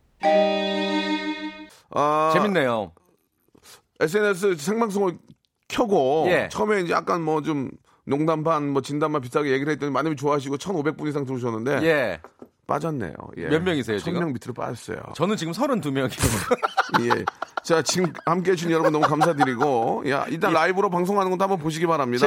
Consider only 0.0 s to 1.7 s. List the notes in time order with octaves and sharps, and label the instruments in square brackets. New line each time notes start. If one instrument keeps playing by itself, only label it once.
[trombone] G3 [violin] D#4 [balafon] D#5 G5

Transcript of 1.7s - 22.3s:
아, 재밌네요. SNS 생방송을 켜고 예. 처음에 이제 약간 뭐좀 농담 반, 뭐 진담 반 비슷하게 얘기를 했더니 많이 분 좋아하시고 1,500분 이상 들어오셨는데 예. 빠졌네요. 예. 몇 명이세요, 지금? 1000명 밑으로 빠졌어요. 저는 지금 32명이에요. 예. 자, 지금 함께 해주신 여러분 너무 감사드리고, 야, 일단 라이브로 방송하는 것도 한번 보시기 바랍니다.